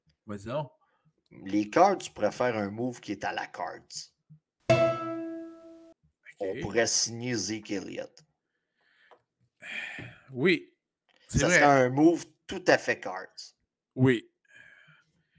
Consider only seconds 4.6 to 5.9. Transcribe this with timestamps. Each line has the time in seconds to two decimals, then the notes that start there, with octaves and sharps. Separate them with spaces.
4.70 E4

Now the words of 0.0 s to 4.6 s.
Vas-y Les Cards préfèrent un move qui est à la Cards